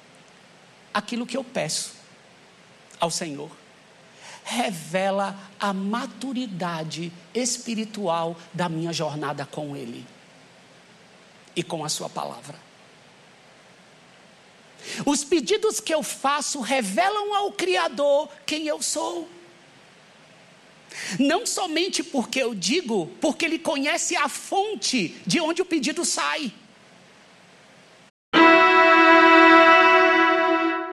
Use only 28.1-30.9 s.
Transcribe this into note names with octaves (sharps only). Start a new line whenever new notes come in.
E4 F#4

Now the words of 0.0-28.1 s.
aquilo que eu peço ao Senhor revela a maturidade espiritual da minha jornada com Ele e com a Sua palavra. Os pedidos que eu faço revelam ao Criador quem eu sou. Não somente porque eu digo, porque Ele conhece a fonte de onde o pedido sai.